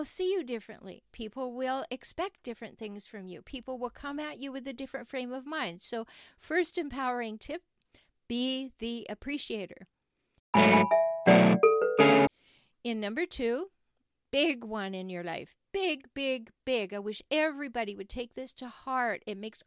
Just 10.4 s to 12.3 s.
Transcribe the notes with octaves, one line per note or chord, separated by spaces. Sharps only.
G#2 F#3 A3 G#5 B5
G#5 B5
E5 G#5
B2 F#3 A3 E4 D5 F#5
A4
B4
D3 A3 C#4 G#4 A4